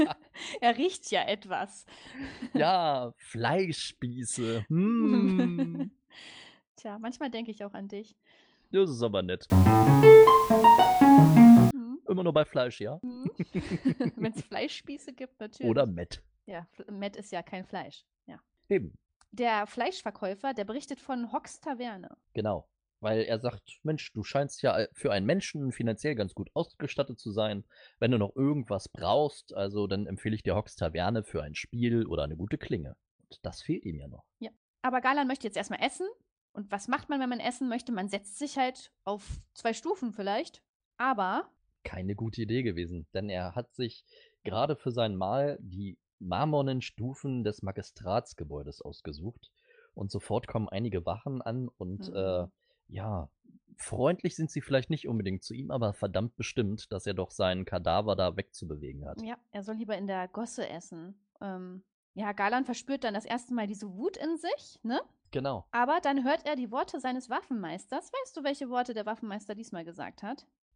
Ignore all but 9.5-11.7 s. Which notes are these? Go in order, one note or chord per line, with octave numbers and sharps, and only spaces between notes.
F#2
A2
C#3
A4
C6
A3
A#5
F#5
C#4
D#3
A#3
B1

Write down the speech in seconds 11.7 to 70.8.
Mhm. Immer nur bei Fleisch, ja? Mhm. Wenn es Fleischspieße gibt, natürlich. Oder Met. Ja, Met ist ja kein Fleisch. Ja. Eben, Der Fleischverkäufer, der berichtet von Hocks Taverne. genau. Weil er sagt, Mensch, du scheinst ja für einen Menschen finanziell ganz gut ausgestattet zu sein. Wenn du noch irgendwas brauchst, also dann empfehle ich dir Hocks Taverne für ein Spiel oder eine gute Klinge. Und das fehlt ihm ja noch. Aber Galan möchte jetzt erstmal essen. Und was macht man, wenn man essen möchte? Man setzt sich halt auf zwei Stufen vielleicht. Aber keine gute Idee gewesen, denn er hat sich gerade für sein Mahl die marmornen Stufen des Magistratsgebäudes ausgesucht und sofort kommen einige Wachen an und Mhm. äh, ja, freundlich sind sie vielleicht nicht unbedingt zu ihm, aber verdammt bestimmt, dass er doch seinen Kadaver da wegzubewegen hat. ja, er soll lieber in der Gosse essen. Ähm, ja, Galan verspürt dann das erste Mal diese Wut in sich, ne? Genau. Aber dann hört er die Worte seines Waffenmeisters. Weißt du, welche Worte der Waffenmeister diesmal gesagt hat?